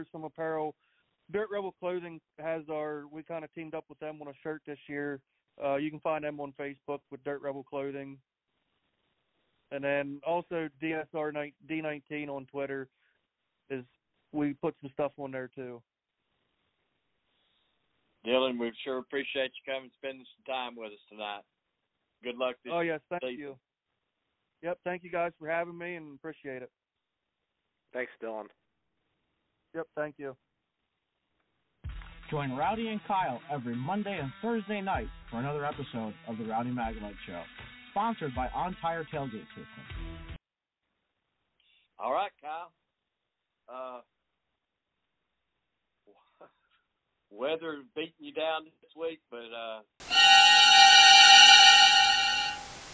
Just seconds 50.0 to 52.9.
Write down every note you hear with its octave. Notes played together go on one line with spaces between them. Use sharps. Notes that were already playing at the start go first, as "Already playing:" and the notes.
G5 G#5 F6 F#6 A#6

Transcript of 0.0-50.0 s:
as some apparel, Dirt Rebel Clothing has our. We kind of teamed up with them on a shirt this year. Uh, you can find them on Facebook with Dirt Rebel Clothing, and then also DSR D19 on Twitter. Is we put some stuff on there too. Dillan, we sure appreciate you coming, spending some time with us tonight. Good luck this Oh yes, thank season. you. Yep, thank you guys for having me and appreciate it. Thanks, Dillan. Yep, thank you. Join Rowdy and Kyle every Monday and Thursday night for another episode of the Rowdy Maglite Show, sponsored by On Tire Tailgate System. All right, Kyle. Uh, weather beating you down this week, but uh,